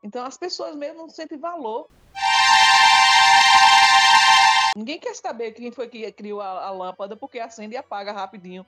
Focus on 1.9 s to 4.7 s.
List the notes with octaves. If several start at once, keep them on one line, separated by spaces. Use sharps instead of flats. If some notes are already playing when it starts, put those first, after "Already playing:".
G5 A5 A#5 C6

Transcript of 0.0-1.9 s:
Então as pessoas mesmo não sentem valor.